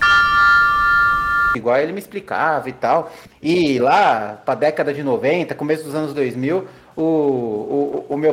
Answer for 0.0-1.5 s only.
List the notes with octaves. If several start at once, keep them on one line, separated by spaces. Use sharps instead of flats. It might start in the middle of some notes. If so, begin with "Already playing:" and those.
D6 F6 A6